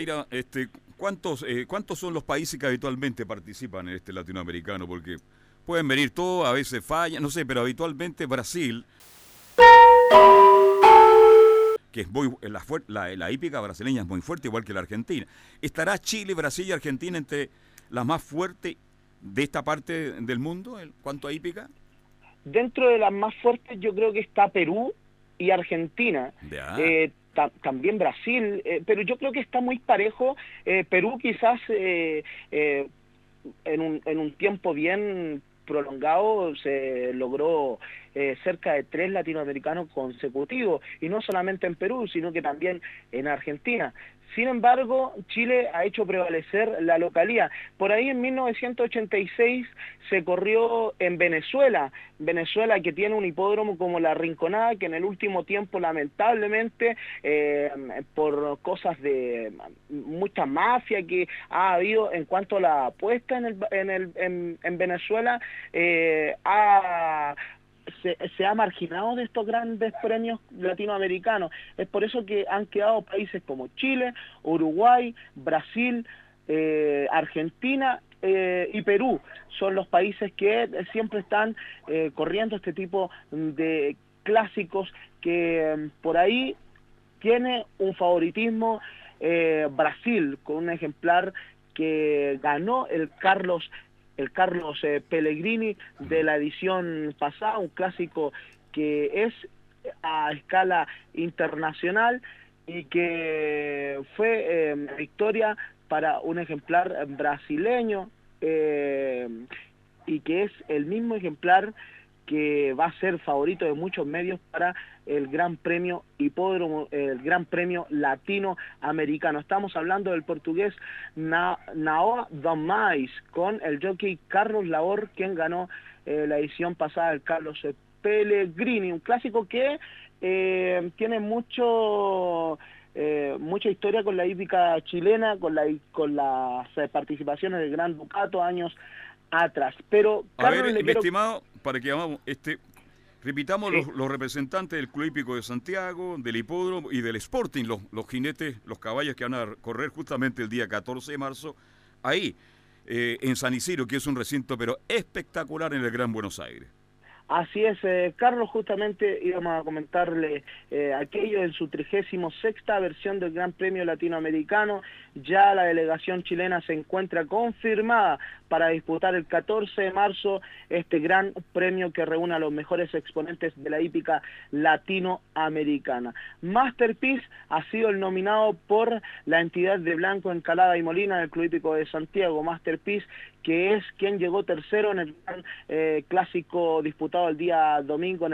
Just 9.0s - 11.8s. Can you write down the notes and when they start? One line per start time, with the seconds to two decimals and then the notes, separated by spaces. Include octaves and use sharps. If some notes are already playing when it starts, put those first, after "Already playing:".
9.58 B4 A#5 A#6
10.11 G4 D#5 B5
10.83 F#4 A4 G#5 A5